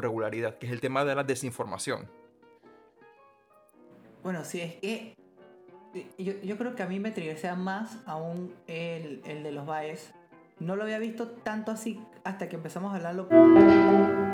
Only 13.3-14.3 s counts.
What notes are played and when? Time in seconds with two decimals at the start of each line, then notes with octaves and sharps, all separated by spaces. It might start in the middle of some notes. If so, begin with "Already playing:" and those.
Already playing: B2 E4
13.56 G3
13.88 G3